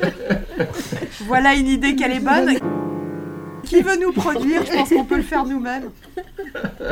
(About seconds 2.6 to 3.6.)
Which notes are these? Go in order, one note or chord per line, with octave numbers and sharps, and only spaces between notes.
G2 D3 E3 F3 G#3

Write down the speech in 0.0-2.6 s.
Voilà une idée qu'elle est bonne.